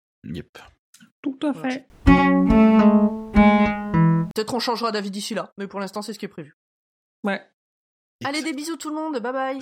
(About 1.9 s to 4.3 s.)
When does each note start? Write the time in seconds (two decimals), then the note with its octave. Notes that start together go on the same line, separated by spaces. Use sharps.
2.07 F#3 C#4
2.49 G3 A3
2.79 G#3
3.36 G#3 A3
3.65 G#3
3.93 E3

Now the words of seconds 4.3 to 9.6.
Peut-être on changera d'avis d'ici là, mais pour l'instant c'est ce qui est prévu. Ouais. Allez des bisous tout le monde, bye bye.